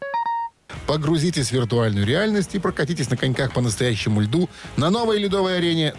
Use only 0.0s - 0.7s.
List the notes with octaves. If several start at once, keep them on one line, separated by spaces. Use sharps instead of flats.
C#5
A#5
A#5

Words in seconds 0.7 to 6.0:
Погрузитесь в виртуальную реальность и прокатитесь на коньках по настоящему льду на новой ледовой арене